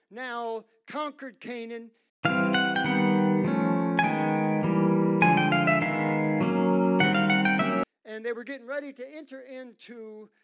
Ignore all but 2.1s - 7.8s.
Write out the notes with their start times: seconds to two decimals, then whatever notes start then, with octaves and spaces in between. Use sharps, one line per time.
2.25 E3 G3 C4 F5
2.54 F#5
2.76 G5
2.84 D#3 G3 B3 F#5
3.44 F3 A3 C#4
3.99 G#5
4.03 D#3 G#3 B3 G5
4.63 E3 G3 A#3
5.22 D3 F3 G#3 G#5
5.37 G5
5.52 F5
5.67 E5
5.82 D#3 G#3 B3 F5
6.41 F#3 A#3 C#4
7.00 D#3 G3 C4 F#5
7.15 F5
7.30 F#5
7.45 G5
7.59 F#3 A#3 C#4 E5